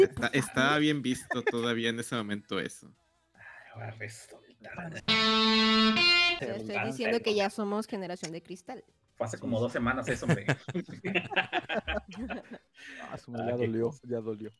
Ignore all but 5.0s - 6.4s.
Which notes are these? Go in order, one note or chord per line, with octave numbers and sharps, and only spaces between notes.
A3
F4